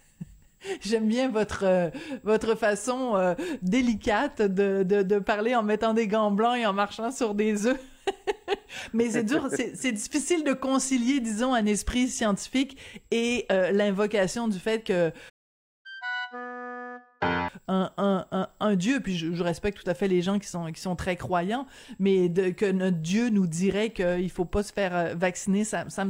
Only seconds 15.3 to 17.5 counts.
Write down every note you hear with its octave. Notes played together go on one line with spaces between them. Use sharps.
G6
F#5 B5 F#6
B3
F2 A#4 F#5 C6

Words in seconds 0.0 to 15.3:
J'aime bien votre euh, votre façon euh, délicate de, de, de parler en mettant des gants blancs et en marchant sur des œufs. Mais c'est dur, c'est difficile de concilier, disons, un esprit scientifique et euh, l'invocation du fait que